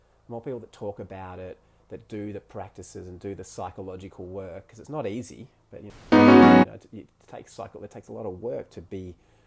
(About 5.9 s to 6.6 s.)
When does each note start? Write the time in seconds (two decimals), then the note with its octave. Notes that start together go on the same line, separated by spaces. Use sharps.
6.12 G#2 B3 D#4
6.28 C#4 F#4
6.42 F#3 C#4 F#4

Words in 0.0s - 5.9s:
the more people that talk about it that do the practices and do the psychological work because it's not easy but you